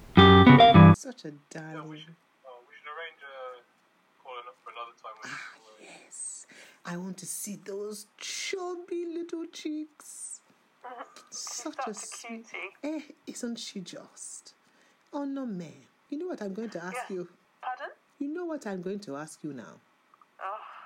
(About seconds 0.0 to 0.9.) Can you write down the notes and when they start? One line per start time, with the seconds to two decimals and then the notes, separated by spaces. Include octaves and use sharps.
0.17 F#2 G4
0.47 C#3 B3
0.58 A#4 F5
0.74 G2 E3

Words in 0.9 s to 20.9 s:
such a darling. Yeah, we should. Uh, we should arrange a call up for another time when Ah, yes. I want to see those chubby little cheeks. Such such a a cutie. Eh, isn't she just? Oh no, man. You know what I'm going to ask Yes. you? You know what I'm going to ask you now? Oh,